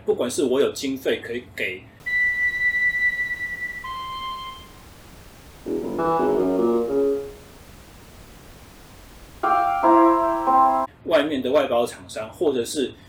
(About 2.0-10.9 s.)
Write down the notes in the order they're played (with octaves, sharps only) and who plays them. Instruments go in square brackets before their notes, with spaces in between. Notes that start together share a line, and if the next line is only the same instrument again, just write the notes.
[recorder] B6
C6
[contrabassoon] E1
G1
E3
G#1
F#2
A#2
C#3
[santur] F5 G5 D6 E6
E4 C5 A#5
C4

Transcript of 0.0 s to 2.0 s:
不管是我有经费可以给